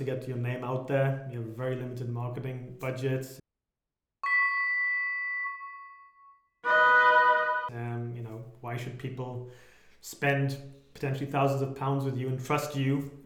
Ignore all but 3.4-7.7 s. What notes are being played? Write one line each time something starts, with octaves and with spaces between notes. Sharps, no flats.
C#6 B6
B4 D#5